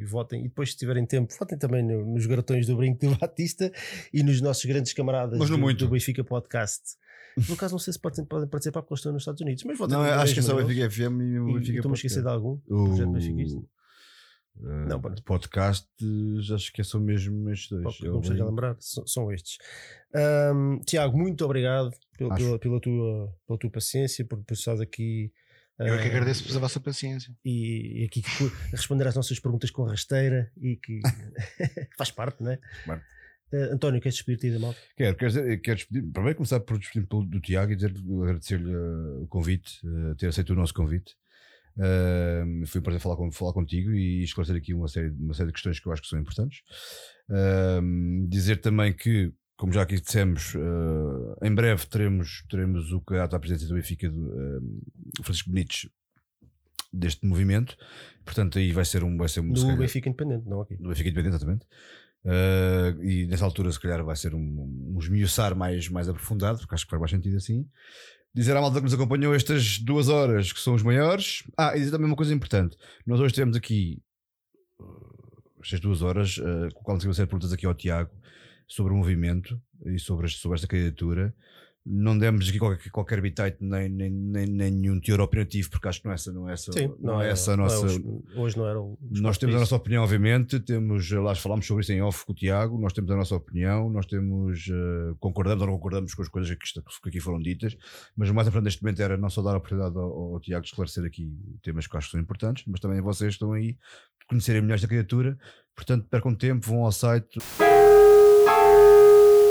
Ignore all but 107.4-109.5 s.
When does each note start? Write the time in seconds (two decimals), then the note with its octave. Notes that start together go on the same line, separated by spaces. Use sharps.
107.59 E4 G#4 E5 F5 G5
108.46 G#4 F5 G5 A5 C#6 E6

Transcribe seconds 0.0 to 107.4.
votem. E depois se tiverem tempo votem também no, nos garotões do Brinco do Batista e nos nossos grandes camaradas do, do, Benfica Podcast. No caso não sei se podem, podem participar porque eles estão nos Estados Unidos mas votem não, acho que é só o Benfica FM e o Benfica Estou-me a esquecer de algum o projeto Benfiquista Uh, não, de podcast já esqueçam mesmo estes dois. Vamos já lembrar, são, são estes. Um, Tiago, muito obrigado pela, pela, pela, tua, pela tua paciência, por, por estares aqui. Eu é que agradeço-vos a vossa paciência. E, e aqui responder às nossas perguntas com rasteira e que faz parte, não é? Faz Uh, António, queres despedir-te da malta? Quero, quero, dizer, quero despedir. Primeiro começar por despedir do Tiago e dizer, agradecer-lhe uh, o convite, uh, ter aceito o nosso convite. Uh, foi um prazer falar, com, falar contigo e esclarecer aqui uma série, uma série de questões que eu acho que são importantes. Uh, dizer também que, como já aqui dissemos, uh, em breve teremos, teremos o candidato à presidência do Benfica, do, Francisco Benites, deste movimento. Portanto, aí vai ser um. Vai ser um do Benfica Independente, não aqui. Do Benfica Independente, exatamente. Uh, e nessa altura, se calhar, vai ser um, um esmiuçar mais, mais aprofundado, porque acho que faz mais sentido assim dizer à malta que nos acompanhou estas duas horas que são os maiores. Ah, e dizer também uma coisa importante. Nós hoje temos aqui uh, estas duas horas, uh, com uma série de perguntas aqui ao Tiago sobre o movimento e sobre, sobre esta candidatura não demos aqui qualquer, qualquer bitite nem, nem, nem, nem nenhum teor opinativo, porque acho que não é essa, não é essa, Sim, não, não é, é essa a nossa. É, hoje não era o. Nós temos a nossa opinião, obviamente, temos, lá falámos sobre isso em off com o Tiago, nós temos a nossa opinião, nós temos, uh, concordamos ou não concordamos com as coisas que, que, aqui foram ditas, mas o mais importante neste momento era não só dar a oportunidade ao, ao Tiago de esclarecer aqui temas que acho que são importantes, mas também vocês estão aí conhecerem melhor esta criatura, portanto percam tempo, vão ao site,